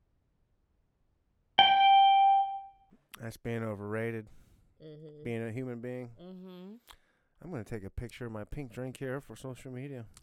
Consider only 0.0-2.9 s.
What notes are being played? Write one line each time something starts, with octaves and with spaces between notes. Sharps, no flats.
G5